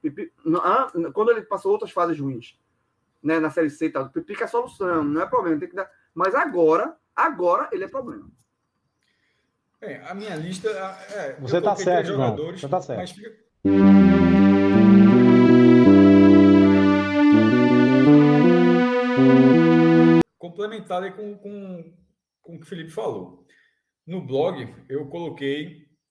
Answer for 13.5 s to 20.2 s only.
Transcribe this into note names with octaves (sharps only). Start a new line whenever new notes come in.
G2 G3
G2
F2
F2
G2
A2
B2 E4
B2
G2
D4
A2
B2
B2
C3
D3 B3
F3
C3
E3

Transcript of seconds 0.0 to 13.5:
Pipico, ah, quando ele passou outras fases ruins, né, na série C e tal, pipico é solução, não é problema. Tem que dar, mas agora, agora ele é problema. É, a minha lista. É, Você está certo, jogadores, Você tá certo. mas fica